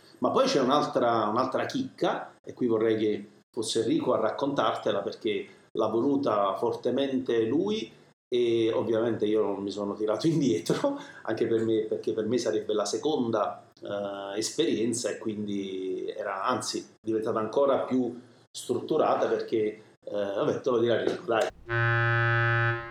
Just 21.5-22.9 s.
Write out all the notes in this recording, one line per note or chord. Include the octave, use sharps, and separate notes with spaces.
A#2